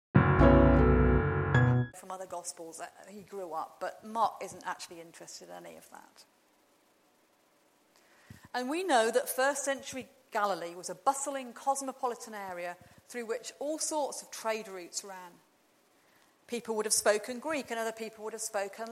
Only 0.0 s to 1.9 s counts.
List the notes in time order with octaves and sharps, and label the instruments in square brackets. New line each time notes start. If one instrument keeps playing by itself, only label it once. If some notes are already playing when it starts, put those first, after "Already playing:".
[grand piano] F#1 D2
[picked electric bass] B1 B3 [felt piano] C#4 E4 C#5
[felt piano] A4
[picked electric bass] B2 [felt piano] G#6